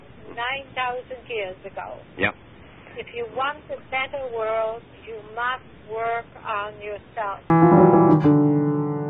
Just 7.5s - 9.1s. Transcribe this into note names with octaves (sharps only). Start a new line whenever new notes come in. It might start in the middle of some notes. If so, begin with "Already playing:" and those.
Already playing: E3
F3
G3
F#3
E3
D#3
D3